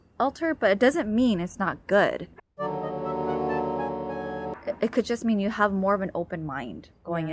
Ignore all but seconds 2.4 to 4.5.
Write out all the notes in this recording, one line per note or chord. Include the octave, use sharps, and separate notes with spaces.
D#2 D3 F#3 D5
D#5
E5
F#5
A5
G#5
G#5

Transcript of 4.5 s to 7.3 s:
It- It could just mean you have more of an open mind going Yeah.